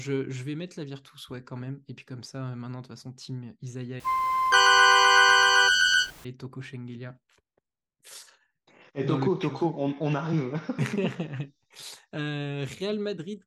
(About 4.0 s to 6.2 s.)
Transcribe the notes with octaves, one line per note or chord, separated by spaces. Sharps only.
C6
G4 B4 F#6 G6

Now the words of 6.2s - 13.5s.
et Toko Shengelia Et le Toko. Toko, on, on arrive. Euh, Real Madrid